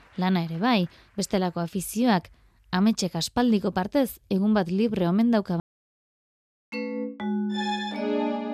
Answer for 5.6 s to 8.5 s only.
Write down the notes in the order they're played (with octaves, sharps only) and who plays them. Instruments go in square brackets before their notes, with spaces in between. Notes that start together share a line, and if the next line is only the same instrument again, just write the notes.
[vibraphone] A3 C#4 B4
[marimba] G#3 [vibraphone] F#4
[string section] G#5 A6
[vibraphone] A#3 D#5 [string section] D4 G#4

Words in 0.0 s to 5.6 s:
lana ere bai, bestelako afizioak, ametxek aspaldiko partez, egun bat libre omen dauka